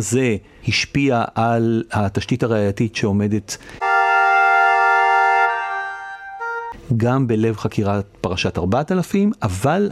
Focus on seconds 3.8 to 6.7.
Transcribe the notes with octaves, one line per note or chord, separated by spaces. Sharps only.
G4 A#4 F5 A5
G5
A#4